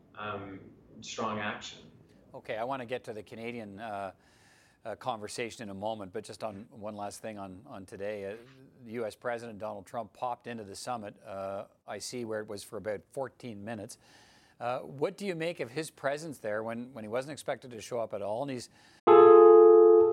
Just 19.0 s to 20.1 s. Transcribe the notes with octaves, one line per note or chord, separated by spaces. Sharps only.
F4 G#4 A4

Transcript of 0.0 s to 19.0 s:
um, strong action. Okay, I want to get to the Canadian uh, uh, conversation in a moment, but just on one last thing on on today, uh, the U.S. President Donald Trump popped into the summit. Uh, I see where it was for about 14 minutes. Uh, what do you make of his presence there when when he wasn't expected to show up at all, and he's